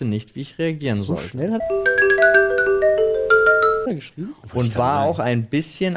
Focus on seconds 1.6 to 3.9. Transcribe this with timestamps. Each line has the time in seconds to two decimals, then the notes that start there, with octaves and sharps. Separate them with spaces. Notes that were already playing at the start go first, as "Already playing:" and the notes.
Already playing: E5
1.70 G4
1.86 B4 G6
1.98 G#6
2.02 G4
2.10 G#6
2.18 E5 F#6
2.34 G4 G6
2.50 B4
2.58 F#6
2.66 G4
2.82 D#5
2.98 A4
3.14 C5
3.30 A4 F6
3.46 D#5 F6
3.62 A4 E6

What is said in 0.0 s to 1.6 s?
nicht, wie ich reagieren So sollte. schnell hat